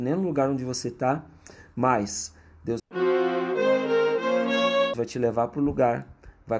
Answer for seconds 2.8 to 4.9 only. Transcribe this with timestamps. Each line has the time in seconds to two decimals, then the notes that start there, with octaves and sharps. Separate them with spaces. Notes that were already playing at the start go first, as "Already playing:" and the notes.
2.94 F3 C4 F#4
3.56 D#3 G#3 C4 C5
3.88 A#4
4.19 F3 A#3 C#4 C5
4.49 C#5